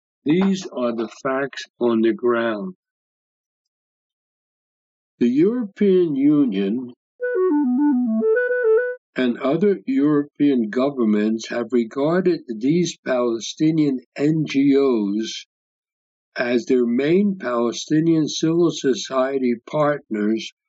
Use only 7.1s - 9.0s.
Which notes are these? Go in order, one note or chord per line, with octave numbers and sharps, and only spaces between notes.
B4
F#4
D4
B3
D4
B3
A3
A4
B4
B4
A4
B4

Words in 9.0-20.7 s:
and other European governments have regarded these Palestinian NGOs as their main Palestinian civil society partners